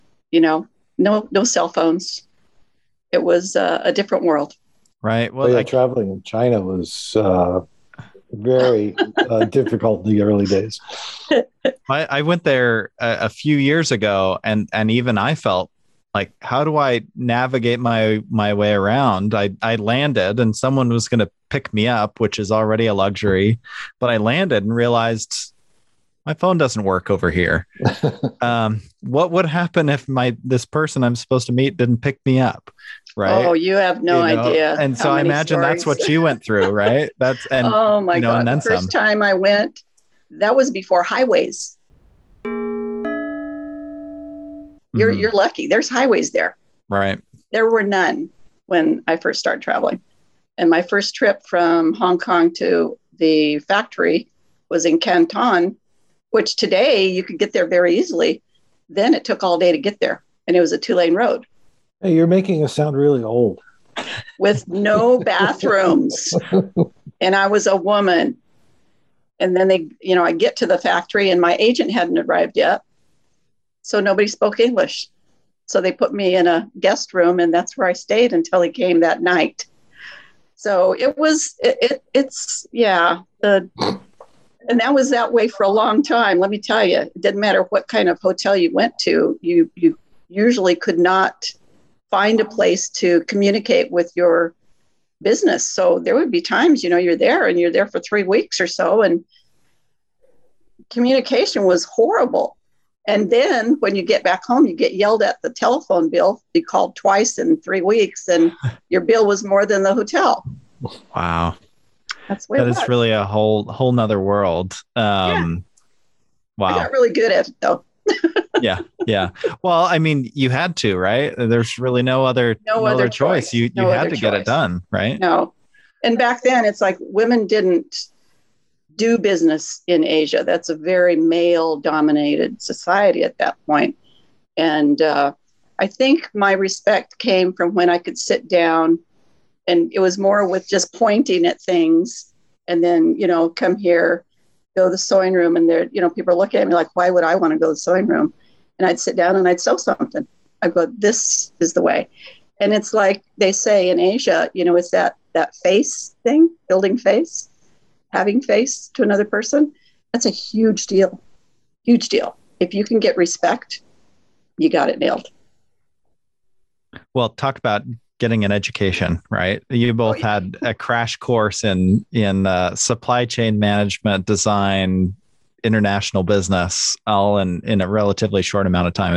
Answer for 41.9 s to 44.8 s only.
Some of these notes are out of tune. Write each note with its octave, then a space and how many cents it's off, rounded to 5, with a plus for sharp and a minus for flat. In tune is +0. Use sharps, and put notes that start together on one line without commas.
A#3 +0 G#4 -5
D4 +0 E5 +0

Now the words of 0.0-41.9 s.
you know, no no cell phones. It was uh, a different world. Right. Well, yeah, traveling in China was uh, very uh, difficult in the early days. I, I went there a, a, few years ago, and and even I felt like, how do I navigate my my way around? I I landed, and someone was going to pick me up, which is already a luxury, but I landed and realized my phone doesn't work over here. um, what would happen if my this person I'm supposed to meet didn't pick me up? right? Oh, you have no you know? idea. And so I imagine stories. that's what you went through, right? That's and oh my you know, god, the first some. time I went, that was before highways.